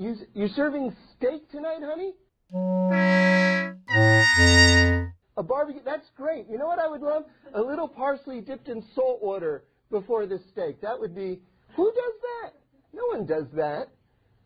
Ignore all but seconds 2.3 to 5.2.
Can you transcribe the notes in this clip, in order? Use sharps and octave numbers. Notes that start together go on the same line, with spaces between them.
F#3
C#4 E4
A2 B3 A#5
F2